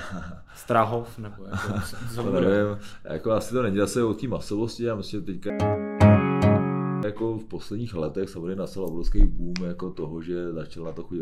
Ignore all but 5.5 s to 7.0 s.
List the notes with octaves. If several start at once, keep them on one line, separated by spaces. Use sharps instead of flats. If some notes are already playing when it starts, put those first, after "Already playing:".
Already playing: G#3 C#4 G#4
G#2
G#2 C#3 F#3 C#4 G#4
G#2